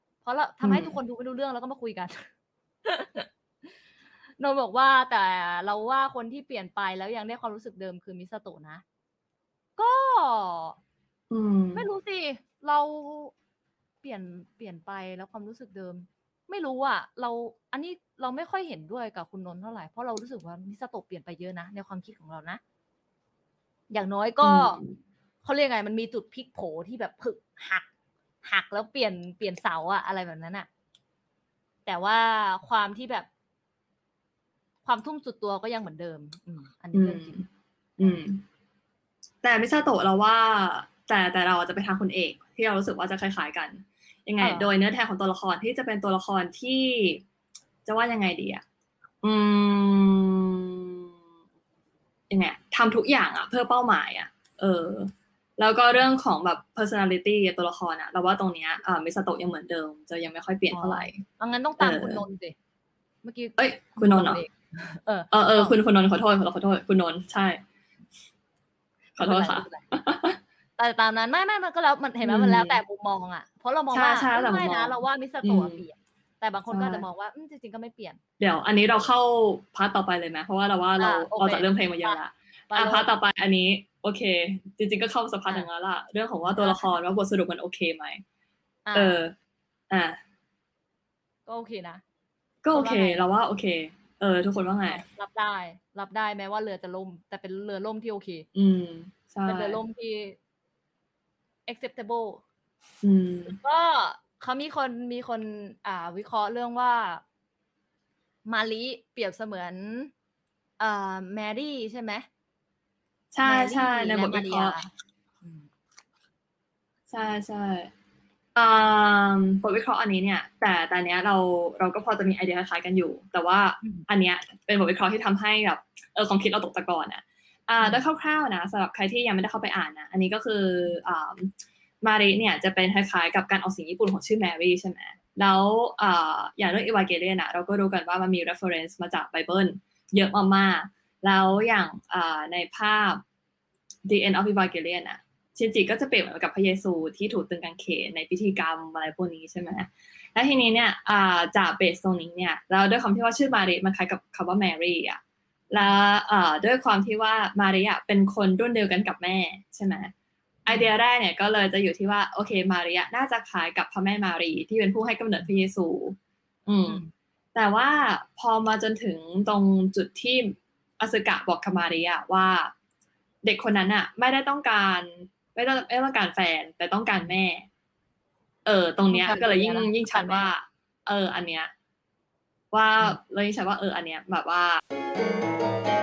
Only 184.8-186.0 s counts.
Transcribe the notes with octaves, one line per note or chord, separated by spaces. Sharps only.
C#4 F4 G#4
F#3 G#3 A3 A#4
A#2 E3
A2 G3 A#4 A#5
G#3 C#4 F#4 G#4 D#5 G5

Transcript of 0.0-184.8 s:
เพราะเราทำให้อืมทุกคนดูไม่รู้เรื่องแล้วก็มาคุยกันโนนบอกว่าแต่เราว่าคนที่เปลี่ยนไปแล้วยังได้ความรู้สึกเดิมคือมิสโตะนะก็อืมไม่รู้สิเราเปลี่ยนเปลี่ยนไปแล้วความรู้สึกเดิมไม่รู้อะ เราอันนี้เราไม่ค่อยเห็นด้วยกับคุณนนท์เท่าไหร่เพราะเรารู้สึกว่ามิสโตะเปลี่ยนไปเยอะนะในความคิดของเรานะอย่างน้อยก็อืมเขาเรียกไงมันมีจุดพลิกโผที่แบบผึกหักหักแล้วเปลี่ยนเปลี่ยนเสาอะอะไรแบบนั้นอะแต่ว่าความที่แบบความทุ่มสุดตัวก็ยังเหมือนเดิม อืม อันนี้อืเรื่อมงจริงอืมแต่มิซาโตะเราว่าแต่แต่เราจะไปทางคุณเอก ที่เรารู้สึกว่าจะคล้ายๆกันยังไงเออโดยเนื้อแท้ของตัวละครที่จะเป็นตัวละครที่จะว่ายังไงดีอะอืมยังไงทำทุกอย่างอะเพื่อเป้าหมายอะเออ แล้วก็เรื่องของแบบ personality ตัวละครอะเราว่าตรงเนี้ยอ่ามิซาโตะยังเหมือนเดิม จะยังไม่ค่อยเปลี่ยนเท่าไหร่ เอางั้นต้องตามเออคุณนนท์สิเมื่อกี้เอ้ยคุณนนท์เหรอเออเออเออคุณคุณนนท์ขอโทษขอโทษคุณนนท์ใช่ขอโทษค่ะไม่เป็นไรไม่เป็นไรแต่ตามนั้นไม่ไม่มันก็แล้วมันเห็นไหมอืมมันแล้วแต่มุมมองอะเพราะเรามองว่าใช่ใช่แล้วแต่มุมไม่มองนะเราว่ามิสโตะอืมเปลี่ยนแต่บางคนก็ใช่อาจจะมองว่าอืมจริงๆก็ไม่เปลี่ยน เดี๋ยว อันนี้เราเข้า part ต่อไปเลยไหมเพราะว่าเราว่าเราอ่าโอเคเราจากเรื่องเพลงมาเยอะละ ไปอะเลย part ต่อไปอันนี้ โอเคจริง ๆ ก็เข้าสภาพอะอย่างนั้นละเรื่องของว่าตัวละครว่าบทสรุปมันโอเคไหมอะเอออะก็โอเคนะก็โอเคว่าไงเราว่าโอเคเออ ทุกคนว่าไงรับได้รับได้แม้ว่าเรือจะล่ม แต่เป็นเรือล่มที่โอเคอืมใช่เป็นเรือล่มที่ acceptable อืมก็เขามีคนมีคนอ่า วิเคราะห์เรื่องว่ามาลิเปรียบเสมือนอ่าแมรี่ใช่ไหมใช่ใช่แมรี่ในบทและวิเคราะห์มาริยาอืมใช่ใช่อ่าบทวิเคราะห์อันนี้เนี่ย แต่แต่อันเนี้ยเราเราก็พอจะมีไอเดียคล้ายๆกันอยู่ แต่ว่าอืมอันเนี้ยเป็นบทวิเคราะห์ที่ทำให้แบบเออความคิดเราตกตะกอนอะอ่าอืมโดยคร่าวๆนะสำหรับใครที่ยังไม่ได้เข้าไปอ่านนะอันนี้ก็คืออ่ามาริเนี่ยจะเป็นคล้ายๆกับการออกเสียงญี่ปุ่นของชื่อแมรี่ใช่ไหมแล้ว อ่าอย่างเรื่องอีวาเกเลียนอะเราก็รู้กันว่ามันมี reference มาจากไบเบิล เยอะมากๆ แล้วอย่างในภาพ The End of Evangelion อะ ชินจิก็จะเปรียบเหมือนกับพระเยซูที่ถูกตรึงกางเขนในพิธีกรรมอะไรพวกนี้ใช่ไหมแล้วทีนี้เนี่ย จาก base ตรงนี้เนี่ยแล้วด้วยความที่ว่าชื่อมาริมันคล้ายกับคำว่าแมรี่อะ แล้วด้วยความที่ว่ามาริอะเป็นคนรุ่นเดียวกันกับแม่ใช่ไหมไอเดียแรกเนี่ยก็เลยจะอยู่ที่ว่าโอเคมาริอะน่าจะคล้ายกับพระแม่มารีที่เป็นผู้ให้กำเนิดพระเยซูอืมแต่ว่าพอมาจนถึงตรงจุดที่อสึกะบอกกับมาริอะว่าเด็กคนนั้นอะไม่ได้ต้องการไม่ต้องไม่ต้องการแฟน แต่ต้องการแม่เออ ตรงเนี้ยต้องการก็เลยยิ่งแม่นะยิ่งชัดต้องการแม่ว่าเออ อันเนี้ยว่าอืมเลยยิ่งชัดว่าเอออันเนี้ยแบบว่า